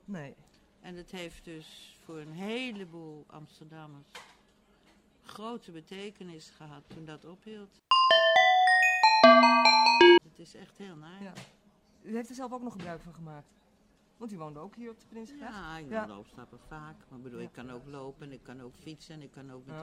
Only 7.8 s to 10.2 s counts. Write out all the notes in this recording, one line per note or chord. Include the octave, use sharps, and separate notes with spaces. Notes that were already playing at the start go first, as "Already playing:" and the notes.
C6
E5
F#5
A#6
D#7
A5
B3
A#5
A5
A#5
F4